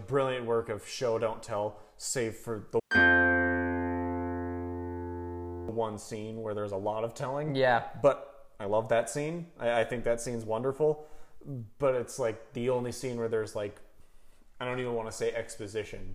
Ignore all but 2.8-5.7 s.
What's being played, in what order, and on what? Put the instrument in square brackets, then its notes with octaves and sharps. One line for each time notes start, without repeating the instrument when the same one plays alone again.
[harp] F2 G6